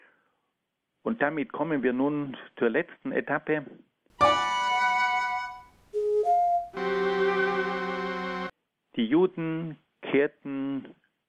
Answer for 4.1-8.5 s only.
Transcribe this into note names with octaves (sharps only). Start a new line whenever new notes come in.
D5 F#5 G#5 B5 D6
G#4
F5
F#3 C4 G4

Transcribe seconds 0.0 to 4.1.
Und damit kommen wir nun zur letzten Etappe.